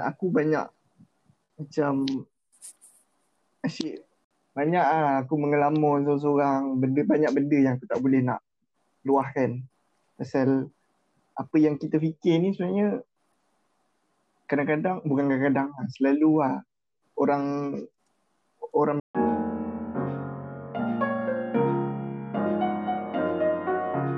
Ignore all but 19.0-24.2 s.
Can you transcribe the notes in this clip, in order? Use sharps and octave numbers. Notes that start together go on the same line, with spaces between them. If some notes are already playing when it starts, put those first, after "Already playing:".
F1 D#2 D#3 F#3 G#5
F#2 C#3 F#3 C4
A#1 A#2 G#3 F5
C#5
C5
C#2 C#3 F3 A#4
G#1 F#2 F3 G#3 D#4 F5
F#5
F#5
F#2 F3 C4 D#4 F5
D#5
F#4
C#3 F3